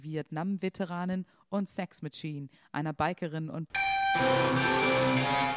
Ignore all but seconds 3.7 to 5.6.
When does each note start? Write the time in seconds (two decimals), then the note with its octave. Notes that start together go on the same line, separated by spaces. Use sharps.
3.76 G5
4.15 C3 E3
4.57 G4 A4
4.80 C3 D5
5.18 G#4 F5